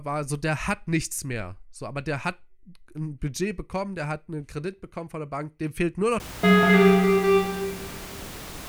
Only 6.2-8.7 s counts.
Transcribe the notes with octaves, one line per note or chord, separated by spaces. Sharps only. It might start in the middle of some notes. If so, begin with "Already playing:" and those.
F#3 G#4
F#3
G#4
G4
G4
G4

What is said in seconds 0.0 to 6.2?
war. So, der hat nichts mehr. So, aber der hat ein Budget bekommen, der hat einen Kredit bekommen von der Bank, dem fehlt nur noch